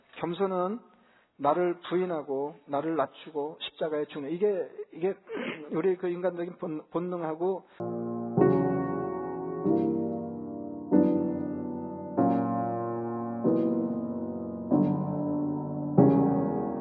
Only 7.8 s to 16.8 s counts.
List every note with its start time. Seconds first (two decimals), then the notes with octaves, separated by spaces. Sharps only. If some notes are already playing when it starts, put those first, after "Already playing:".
Already playing: A#1 A#2
8.37 E2 C#3 F#3 C#4 F#4
9.64 G2 E3 A#3
10.91 G1 F#2 E3 B3 D4
12.17 A#2 F#3 C#4
13.44 F#1 F#2 E3 B3
14.71 G1 F#2 D3 F#3
15.97 E1 E2 C#3 G3 C#4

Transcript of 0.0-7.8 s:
겸손은 나를 부인하고 나를 낮추고 십자가에 죽는 이게 이게 우리 그 인간적인 본 능하고